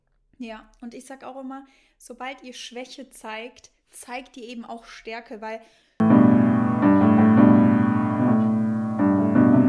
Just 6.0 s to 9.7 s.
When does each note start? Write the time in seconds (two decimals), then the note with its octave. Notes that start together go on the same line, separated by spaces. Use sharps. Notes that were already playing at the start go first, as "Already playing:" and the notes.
Already playing: A2 E3
6.10 G2 B2
6.82 G2
7.01 A2
7.18 A2
7.36 G2 B2
8.19 B2
8.27 A2
8.99 G2
9.18 A2
9.35 G2 B2
9.53 C3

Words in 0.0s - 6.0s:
Ja, und ich sag auch immer, sobald ihr Schwäche zeigt, zeigt ihr eben auch Stärke, weil